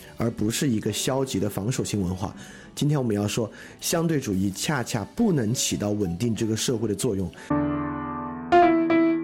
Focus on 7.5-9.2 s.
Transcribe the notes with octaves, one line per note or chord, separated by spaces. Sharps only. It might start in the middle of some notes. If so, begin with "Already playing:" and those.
Already playing: E2 D3 D4
F4
E4
E4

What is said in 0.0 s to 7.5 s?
而不是一个消极的防守性文化。今天我们要说，相对主义恰恰不能起到稳定这个社会的作用